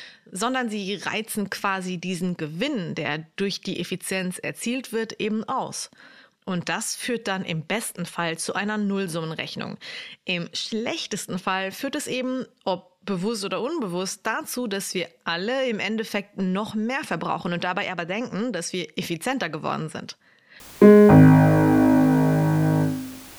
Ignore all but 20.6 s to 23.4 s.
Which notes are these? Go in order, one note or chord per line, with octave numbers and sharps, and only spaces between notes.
G#3
G#1